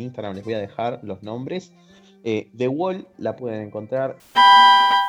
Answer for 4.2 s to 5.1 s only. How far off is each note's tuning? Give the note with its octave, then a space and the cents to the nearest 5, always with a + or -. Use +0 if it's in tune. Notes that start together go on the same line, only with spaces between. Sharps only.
G5 +20 B5 +0